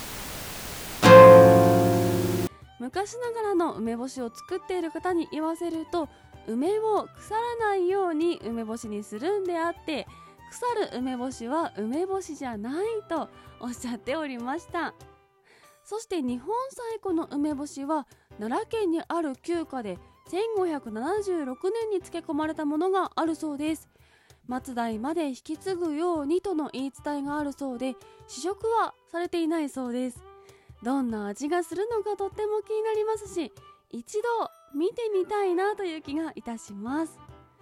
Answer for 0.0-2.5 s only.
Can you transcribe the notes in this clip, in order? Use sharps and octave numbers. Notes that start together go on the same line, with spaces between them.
F#2 A2 F3 C5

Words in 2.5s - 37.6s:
昔ながらの梅干しを作っている方に言わせると梅を腐らないように梅干しにするんであって腐る梅干しは梅干しじゃないとおっしゃっておりました。そして日本最古の梅干しは 奈良県にある旧家で1576年に漬け込まれたものがあるそうです。末代まで引き継ぐようにとの言い伝えがあるそうで試食はされていないそうです。どんな味がするのかとっても気になりますし一度見てみたいなという気がいたします。